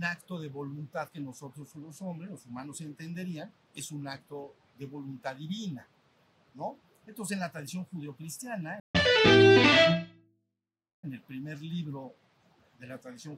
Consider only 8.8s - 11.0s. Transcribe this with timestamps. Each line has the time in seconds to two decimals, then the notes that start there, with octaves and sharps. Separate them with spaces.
8.96 D5
9.05 B4
9.15 A4
9.24 A2 G3 B3 E4 G4
9.57 B3
9.64 D4
9.73 E4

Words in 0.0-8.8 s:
acto de voluntad que nosotros los hombres, los humanos entenderían, es un acto de voluntad divina, ¿no? Entonces en la tradición judeocristiana,